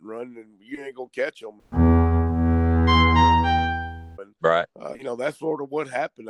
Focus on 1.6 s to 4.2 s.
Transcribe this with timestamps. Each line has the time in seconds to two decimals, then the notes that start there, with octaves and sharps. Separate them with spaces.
1.74 E2
2.31 E2
2.87 C6
3.16 A#5
3.44 G5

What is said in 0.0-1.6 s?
and run, and you ain't gonna catch them.